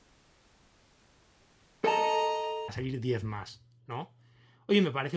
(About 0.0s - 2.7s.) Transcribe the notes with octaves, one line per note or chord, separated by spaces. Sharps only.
A4 D#5 A5 A#5